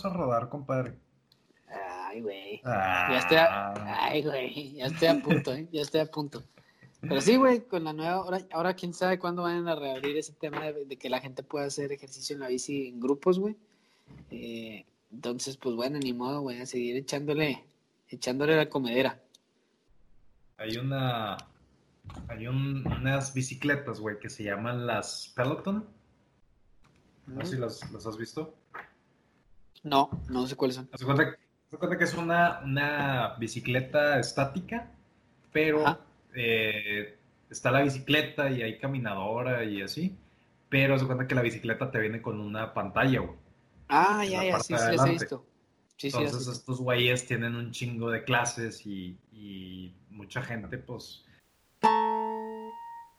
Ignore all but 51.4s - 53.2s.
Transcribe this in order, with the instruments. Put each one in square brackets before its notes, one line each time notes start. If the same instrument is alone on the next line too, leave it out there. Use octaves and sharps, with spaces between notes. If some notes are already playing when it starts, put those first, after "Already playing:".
[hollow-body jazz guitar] A3 [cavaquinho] A5 C#6 [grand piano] A#5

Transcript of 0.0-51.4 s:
a rodar, compadre. Ay, güey. Ya estoy a, ah. ay, güey. Ya estoy a punto, ¿eh? Ya estoy a punto. Pero sí, güey, con la nueva, ahora, ahora quién sabe cuándo van a reabrir ese tema de, que la gente pueda hacer ejercicio en la bici en grupos, güey. Eh, entonces, pues bueno, ni modo, güey, a seguir echándole, echándole la comedera. Hay una, hay unas bicicletas, güey, que se llaman las Peloton. No sé si las, has visto. No, no sé cuáles son. Cuenta, cuenta, que es una, una bicicleta estática, pero eh, está la bicicleta y hay caminadora y así. Pero se cuenta que la bicicleta te viene con una pantalla, güey. Ah, ya, ya, sí, sí, he visto. Entonces estos güeyes tienen un chingo de clases y, y mucha gente, pues,